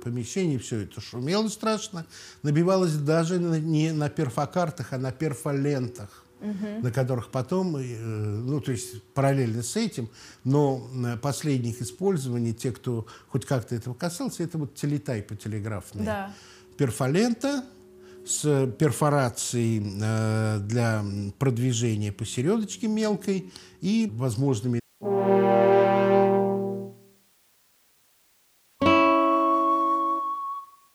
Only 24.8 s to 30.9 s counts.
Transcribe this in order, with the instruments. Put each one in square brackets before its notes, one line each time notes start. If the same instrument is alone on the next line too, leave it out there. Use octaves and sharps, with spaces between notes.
[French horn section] A#2 G3
[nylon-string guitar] C#4 E4 [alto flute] C#6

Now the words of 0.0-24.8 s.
помещении, все это шумело страшно. Набивалось даже не на перфокартах, а на перфолентах угу. на которых потом, э, ну, то есть параллельно с этим, но последних использований, те, кто хоть как-то этого касался, это вот телетайпы телеграфные. Да. Перфолента с перфорацией э, для продвижения посередочке мелкой и возможными